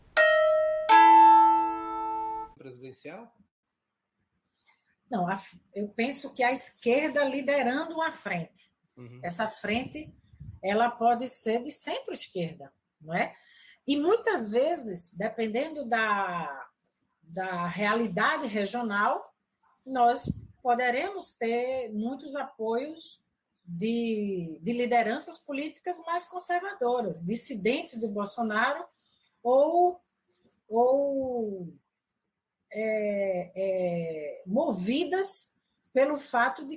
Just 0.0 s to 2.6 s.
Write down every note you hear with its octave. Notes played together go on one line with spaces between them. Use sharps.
D#5 E5 F6
E4 A4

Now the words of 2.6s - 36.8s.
presidencial? Não, eu penso que a esquerda liderando uma frente. Uhum. Essa frente, ela pode ser de centro-esquerda, não é? E muitas vezes, dependendo da, da realidade regional, nós poderemos ter muitos apoios de, de lideranças políticas mais conservadoras, dissidentes do Bolsonaro ou, ou é, é, movidas pelo fato de